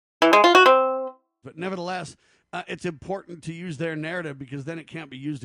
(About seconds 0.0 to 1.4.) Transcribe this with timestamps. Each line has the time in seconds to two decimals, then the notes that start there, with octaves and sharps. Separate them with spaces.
0.22 E3
0.33 G#3
0.44 F4
0.55 F#4
0.66 C4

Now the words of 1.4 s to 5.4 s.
but nevertheless, uh, it's important to use their narrative because then it can't be used